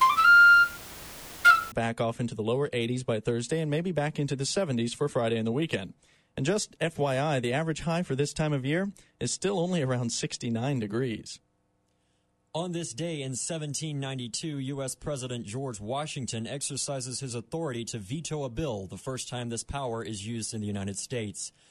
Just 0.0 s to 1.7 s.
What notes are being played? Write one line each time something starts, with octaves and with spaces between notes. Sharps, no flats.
C6
D6
E6
F6
F6
E6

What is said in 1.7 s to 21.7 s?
back off into the lower 80s by Thursday and maybe back into the 70s for Friday and the weekend. And just FYI, the average high for this time of year is still only around 69 degrees. On this day in 1792, U.S. President George Washington exercises his authority to veto a bill, the first time this power is used in the United States.